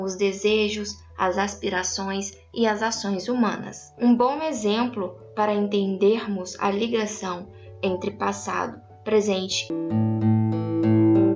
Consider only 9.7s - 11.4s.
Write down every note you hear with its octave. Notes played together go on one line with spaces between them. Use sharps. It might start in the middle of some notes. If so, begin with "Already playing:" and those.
Already playing: E3 D4
A2
A2
E3
A2
G3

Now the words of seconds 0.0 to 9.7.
os desejos, as aspirações e as ações humanas. Um bom exemplo para entendermos a ligação entre passado, presente